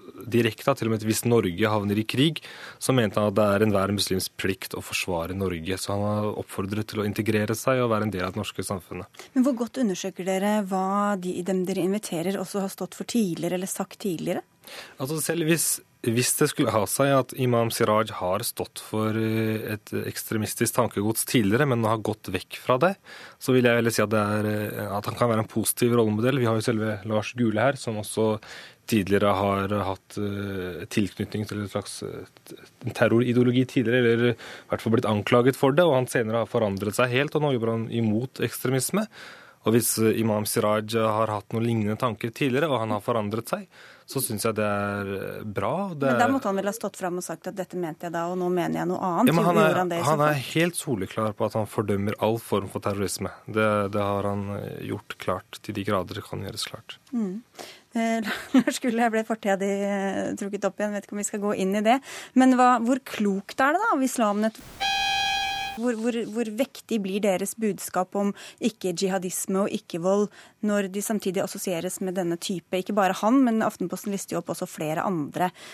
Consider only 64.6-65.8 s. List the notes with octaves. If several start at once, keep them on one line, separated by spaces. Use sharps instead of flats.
G5 G#5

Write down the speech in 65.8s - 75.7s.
Hvor, hvor, hvor, vektig blir deres budskap om ikke-jihadisme og ikke-vold, når de samtidig assosieres med denne type? Ikke bare han, men Aftenposten lister jo opp også flere andre